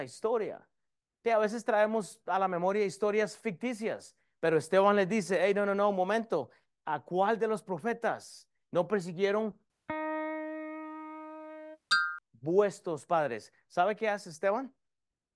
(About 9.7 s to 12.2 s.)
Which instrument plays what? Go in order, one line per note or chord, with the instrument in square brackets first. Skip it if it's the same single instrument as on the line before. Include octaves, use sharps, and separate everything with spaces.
[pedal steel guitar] D#4
[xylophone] D#6 F6 G6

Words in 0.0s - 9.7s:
historia. Que a veces traemos a la memoria historias ficticias, pero Esteban les dice, hey, no, no, no, momento, ¿a cuál de los profetas no persiguieron